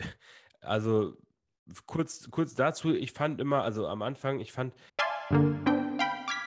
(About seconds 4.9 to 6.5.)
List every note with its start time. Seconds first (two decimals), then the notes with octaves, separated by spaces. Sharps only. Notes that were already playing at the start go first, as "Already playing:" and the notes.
4.99 D5 E5 F5 G#5 A5 C6
5.31 G2 D3 A#3
5.66 B3 C4 D4 G5
5.99 F5 G5 B5
6.28 D6 F6 G#6 B6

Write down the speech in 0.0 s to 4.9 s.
also kurz, kurz dazu, ich fand immer, also am Anfang, ich fand,